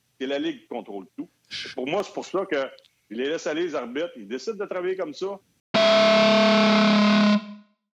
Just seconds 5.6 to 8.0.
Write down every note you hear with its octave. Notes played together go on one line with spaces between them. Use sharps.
G#3 E5